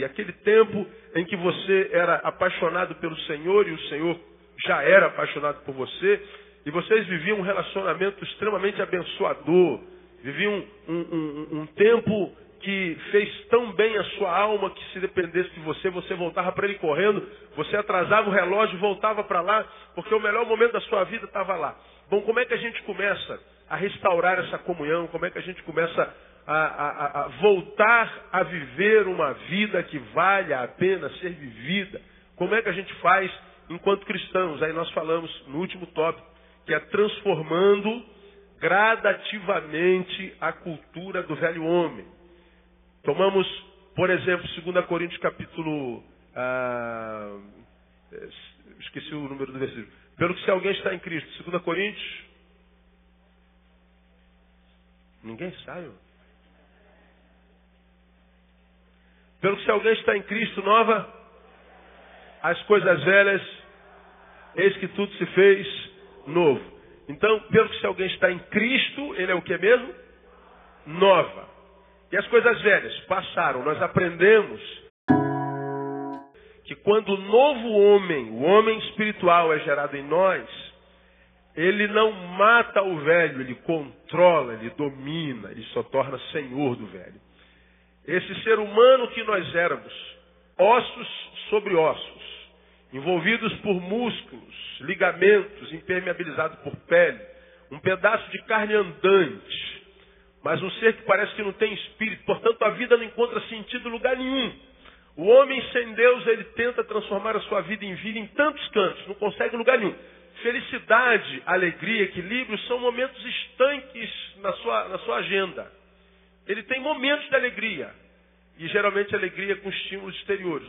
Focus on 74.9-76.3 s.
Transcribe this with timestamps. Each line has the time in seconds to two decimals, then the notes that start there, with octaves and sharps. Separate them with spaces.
75.08 C#3 E4 F#5 B5 G#6